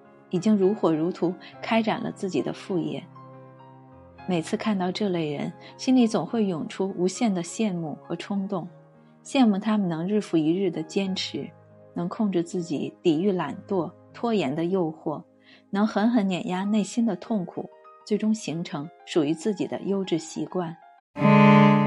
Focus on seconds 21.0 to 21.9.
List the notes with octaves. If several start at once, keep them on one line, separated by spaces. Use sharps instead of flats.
D3 G#3